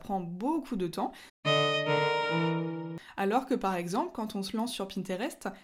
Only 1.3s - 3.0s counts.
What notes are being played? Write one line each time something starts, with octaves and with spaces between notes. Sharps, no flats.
D3 D#5
D3 A#4
E3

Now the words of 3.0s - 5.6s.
Alors que par exemple quand on se lance sur Pinterest,